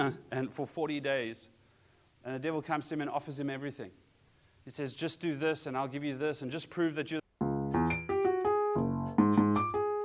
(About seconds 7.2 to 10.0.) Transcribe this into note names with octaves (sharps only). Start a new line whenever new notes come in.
C#2
E2
D7
G4
F#4
G#4
F#1
G#2
G#2
D6
G#4